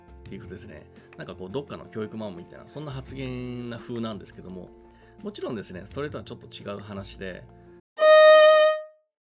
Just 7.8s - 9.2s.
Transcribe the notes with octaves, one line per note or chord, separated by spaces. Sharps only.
D#5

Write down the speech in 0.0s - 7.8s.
ていうふうですね、なんかこう、どっかの教育マンみたいな、そんな発言な風なんですけども、もちろんですね、それとはちょっと違う話で、